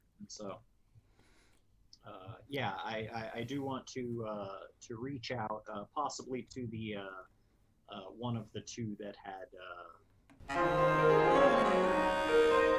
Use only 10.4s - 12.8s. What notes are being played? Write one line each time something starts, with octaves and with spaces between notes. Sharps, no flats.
C#3
F3 C5
D#3
C5
C5
A#4
G#4
F3 C5
C#4
C#5
C4
A#3 C5
G#3
F#3
D#4
A#4
C5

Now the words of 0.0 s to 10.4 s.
and so, uh, yeah, I, I, I do want to uh, to reach out, uh, possibly to the uh, uh, one of the two that had uh,